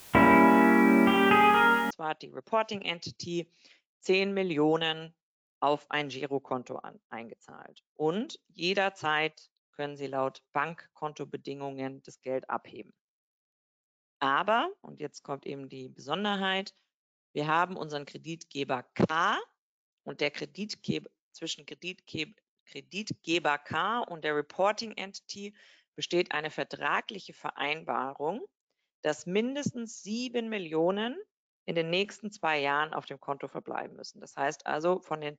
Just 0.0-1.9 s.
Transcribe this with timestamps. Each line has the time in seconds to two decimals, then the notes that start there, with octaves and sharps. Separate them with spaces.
0.15 G3 A#3 C#4 E4
1.07 G4
1.31 G#4
1.54 A#4